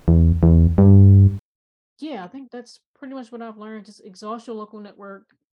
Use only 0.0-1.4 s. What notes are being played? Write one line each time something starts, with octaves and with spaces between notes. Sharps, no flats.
E2
E2
G2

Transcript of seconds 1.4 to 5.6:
yeah i think that's pretty much what i've learned just exhaust your local network